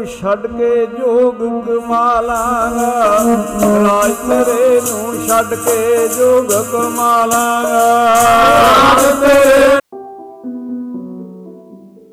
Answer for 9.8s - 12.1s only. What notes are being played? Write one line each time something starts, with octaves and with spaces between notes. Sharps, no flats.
G4
E4
B3
B3
F#3
A4
E4
G3
A4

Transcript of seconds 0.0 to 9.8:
ਛੱਡ ਕੇ ਜੋਗ ਕਮਾਲਾਂਗਾ ਰਾਜ ਤੇਰੇ ਨੂੰ ਛੱਡ ਕੇ ਜੋਗ ਕਮਾਲਾਂਗਾ ਰਾਜ ਤੇਰੇ